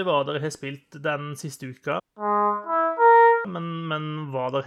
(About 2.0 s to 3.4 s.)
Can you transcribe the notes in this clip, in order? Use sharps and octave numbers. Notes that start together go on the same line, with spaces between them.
G#3
E4
A#4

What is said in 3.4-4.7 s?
men, men hva dere